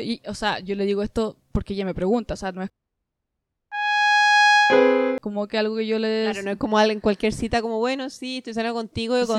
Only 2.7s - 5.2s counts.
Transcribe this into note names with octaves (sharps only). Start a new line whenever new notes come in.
G#5
C4 G#4 B4